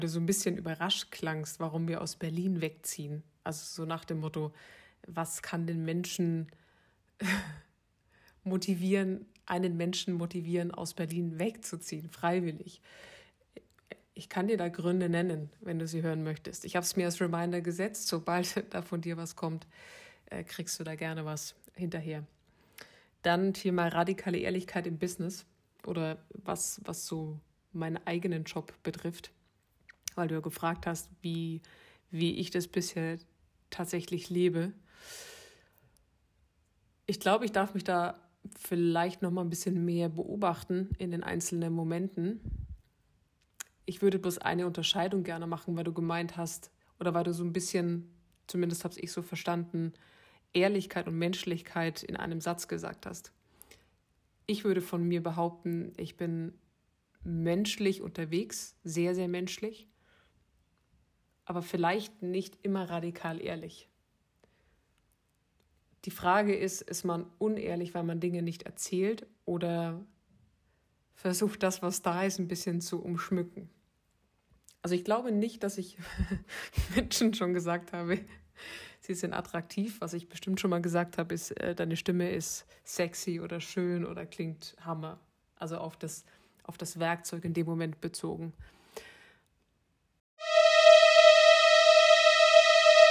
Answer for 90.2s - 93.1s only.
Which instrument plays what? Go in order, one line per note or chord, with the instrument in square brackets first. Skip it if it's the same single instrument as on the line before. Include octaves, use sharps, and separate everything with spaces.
[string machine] D#5 E5